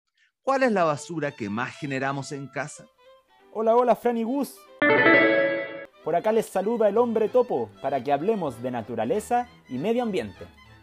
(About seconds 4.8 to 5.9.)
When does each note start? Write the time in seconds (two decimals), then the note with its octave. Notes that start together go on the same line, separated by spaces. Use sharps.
4.82 D4
4.90 A4
4.98 B4
5.06 E4
5.14 C#5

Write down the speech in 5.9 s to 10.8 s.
Por acá les saluda el hombre topo para que hablemos de naturaleza y medio ambiente.